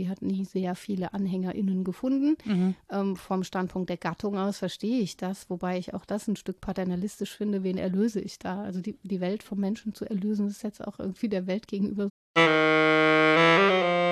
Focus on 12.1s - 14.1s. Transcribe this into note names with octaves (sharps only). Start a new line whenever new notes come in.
E3
D#3
E3
G3
F#3
F3